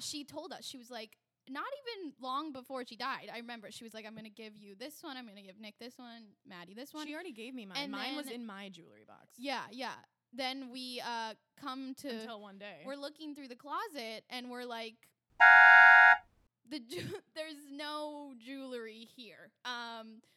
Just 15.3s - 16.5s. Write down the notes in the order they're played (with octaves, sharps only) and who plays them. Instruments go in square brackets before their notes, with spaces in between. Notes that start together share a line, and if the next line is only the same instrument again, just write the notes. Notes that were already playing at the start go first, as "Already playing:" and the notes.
[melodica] F5 F#5 G#5 A#5